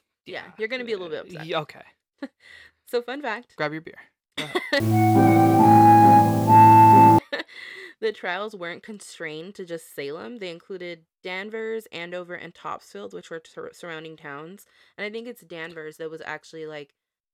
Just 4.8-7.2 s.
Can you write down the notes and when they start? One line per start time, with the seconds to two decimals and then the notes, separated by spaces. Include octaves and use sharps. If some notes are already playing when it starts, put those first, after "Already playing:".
Already playing: A2
4.92 F#5
5.14 E3 G3 C4 G5
5.26 F#5
5.36 G5
5.58 A2 A5
5.62 G#5
6.02 E3 G3 C4
6.47 A2 A5
6.92 E3 G3 C4